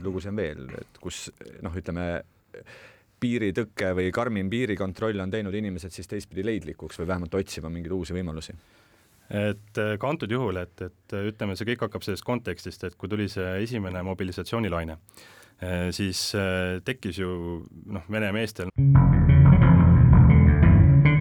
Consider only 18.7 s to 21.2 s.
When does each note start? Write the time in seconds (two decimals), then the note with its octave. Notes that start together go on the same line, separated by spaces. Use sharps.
18.78 C#3
18.94 F1
19.12 E2
19.29 C#3
19.45 F1
19.52 F#3
19.61 E1 F2 F3
19.79 E1
19.95 D2
20.12 E1
20.29 D3
20.46 D2
20.62 G1 E2 E3
20.80 C#3
21.05 D3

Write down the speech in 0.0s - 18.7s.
lugusid on veel, et kus noh, ütleme piiritõke või karmim piirikontroll on teinud inimesed siis teistpidi leidlikuks või vähemalt otsima mingeid uusi võimalusi? Et äh, ka antud juhul, et, et äh, ütleme, see kõik hakkab sellest kontekstist, et kui tuli see esimene mobilisatsioonilaine, äh, siis tekkis ju noh, vene meestel,